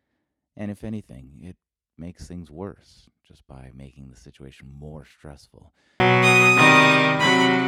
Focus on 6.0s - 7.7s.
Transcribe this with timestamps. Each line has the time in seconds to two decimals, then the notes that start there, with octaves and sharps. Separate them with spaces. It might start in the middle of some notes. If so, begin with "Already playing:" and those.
Already playing: B2 F#3
6.23 D#6
6.56 C3 D#3 G3
7.19 C3 F#3 B5